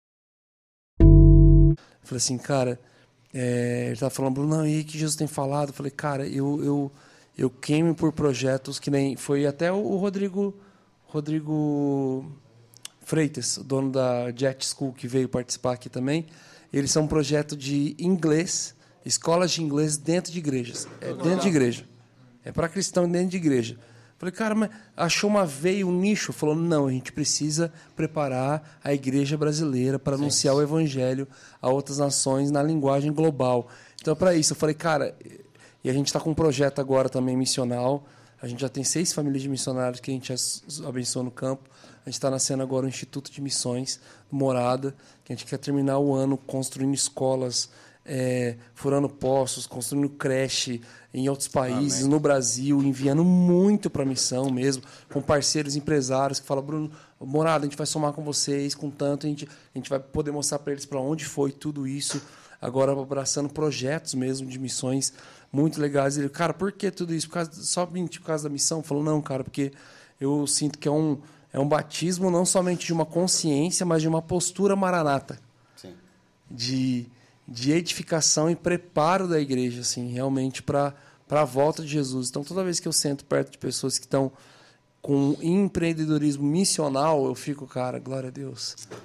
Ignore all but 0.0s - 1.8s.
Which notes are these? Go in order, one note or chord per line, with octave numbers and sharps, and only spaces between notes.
F#1 D3 E4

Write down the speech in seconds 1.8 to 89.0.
Falei assim, cara, é, ele estava falando, Bruno, não, e aí que Jesus tem falado? Falei, cara, eu, eu, eu queimo por projetos que nem. Foi até o, Rodrigo. Rodrigo Freitas, dono da Jet School, que veio participar aqui também. Eles são um projeto de inglês, escolas de inglês dentro de igrejas. É dentro de igreja. É para cristão dentro de igreja. Falei, cara, mas achou uma veia, um nicho? Falou, não, a gente precisa preparar a igreja brasileira para anunciar o evangelho a outras nações na linguagem global. Então, para isso, eu falei, cara, e a gente está com um projeto agora também missional. A gente já tem seis famílias de missionários que a gente abençoa no campo. A gente está nascendo agora um Instituto de Missões, Morada, que a gente quer terminar o ano construindo escolas é, furando poços, construindo creche em outros países, Amém. no Brasil, enviando muito para a missão mesmo, com parceiros empresários que falam, Bruno, morada, a gente vai somar com vocês, com tanto, a gente, a gente vai poder mostrar para eles para onde foi tudo isso. Agora abraçando projetos mesmo de missões muito legais. Ele, cara, por que tudo isso? Por causa, só por causa da missão? Falou, não, cara, porque eu sinto que é um, é um batismo não somente de uma consciência, mas de uma postura maranata. Sim. De de edificação e preparo da igreja, assim, realmente para a volta de Jesus. Então, toda vez que eu sento perto de pessoas que estão com empreendedorismo missional, eu fico, cara, glória a Deus.